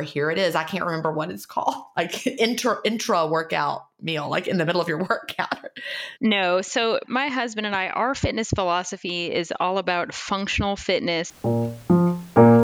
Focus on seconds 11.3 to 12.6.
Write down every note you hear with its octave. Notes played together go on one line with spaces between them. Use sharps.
A#2
F3
A#2 A#3